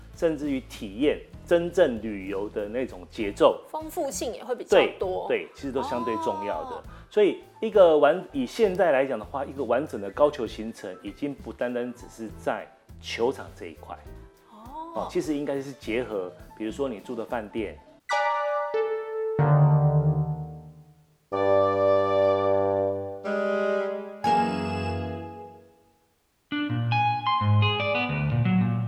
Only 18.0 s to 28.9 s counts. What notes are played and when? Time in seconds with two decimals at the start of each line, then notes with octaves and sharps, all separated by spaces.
18.09 D5 G#5 A#5 D6 F#6 B6
18.74 A4
19.38 D#2 D3 D#3
21.33 G2 D5
23.24 G3 G#3
24.24 F#2 E3 A#3 G#4 A#4 G#5 E7
26.52 D4
26.70 A#2
26.92 G#5
27.27 C6
27.41 G#2
27.62 G#4
27.80 D5
27.95 B3
28.09 D2
28.31 A#2
28.45 F#3
28.61 A#2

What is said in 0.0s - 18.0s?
甚至于体验真正旅游的那种节奏，丰富性也会比较多。对，对，其实都相对重要的。哦、所以一个完以现在来讲的话，一个完整的高球行程已经不单单只是在球场这一块哦，其实应该是结合，比如说你住的饭店，